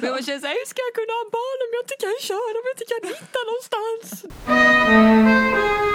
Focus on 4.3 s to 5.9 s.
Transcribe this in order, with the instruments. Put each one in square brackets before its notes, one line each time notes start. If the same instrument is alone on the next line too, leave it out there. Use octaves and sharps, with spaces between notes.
[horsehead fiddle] B3 D#5
A3
C5
G#4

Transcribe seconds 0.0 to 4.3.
Men man känner såhär, hur ska jag kunna ha barn om jag inte kan köra, om jag inte kan hitta någonstans?